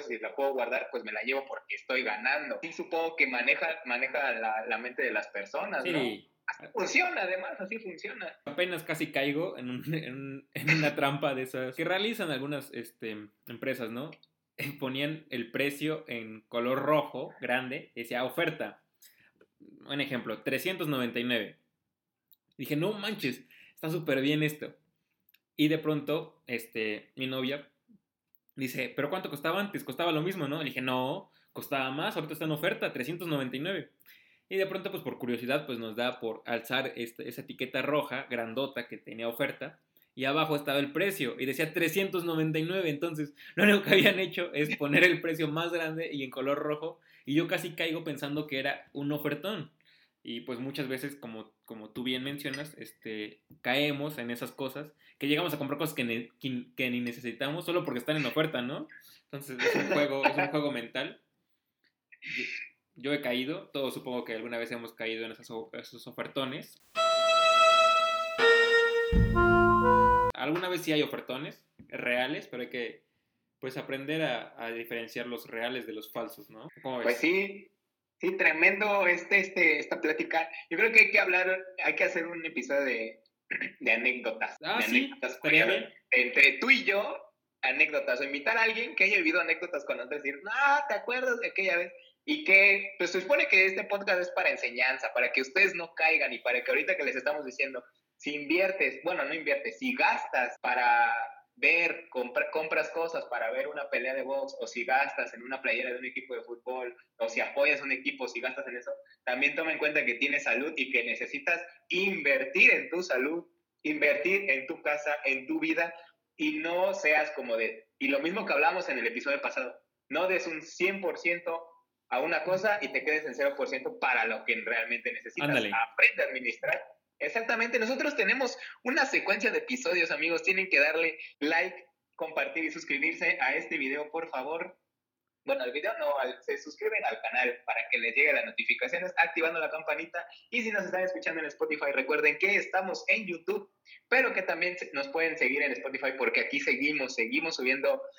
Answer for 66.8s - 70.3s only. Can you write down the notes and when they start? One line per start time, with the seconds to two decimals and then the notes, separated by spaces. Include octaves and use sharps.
66.96 E5
68.38 A#4
69.12 A1 A3
69.36 F4
69.83 B4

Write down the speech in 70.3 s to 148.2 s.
Alguna vez sí hay ofertones reales, pero hay que pues aprender a, a diferenciar los reales de los falsos, ¿no? Pues sí, sí, tremendo este, este, esta plática. Yo creo que hay que hablar, hay que hacer un episodio de de anécdotas. Ah, sí, Entre tú y yo, anécdotas. O invitar a alguien que haya vivido anécdotas con nosotros, decir, no, ¿te acuerdas de aquella vez? Y que, pues se supone que este podcast es para enseñanza, para que ustedes no caigan y para que ahorita que les estamos diciendo, si inviertes, bueno, no inviertes, si gastas para ver, compras cosas para ver una pelea de box, o si gastas en una playera de un equipo de fútbol, o si apoyas un equipo, si gastas en eso, también toma en cuenta que tienes salud y que necesitas invertir en tu salud, invertir en tu casa, en tu vida, y no seas como de, y lo mismo que hablamos en el episodio pasado, no des un 100% a una cosa y te quedes en 0% para lo que realmente necesitas. Aprende a administrar Exactamente, nosotros tenemos una secuencia de episodios, amigos. Tienen que darle like, compartir y suscribirse a este video, por favor. Bueno, al video no, se suscriben al canal para que les llegue las notificaciones, activando la campanita. Y si nos están escuchando en Spotify, recuerden que estamos en YouTube, pero que también nos pueden seguir en Spotify porque aquí seguimos, seguimos subiendo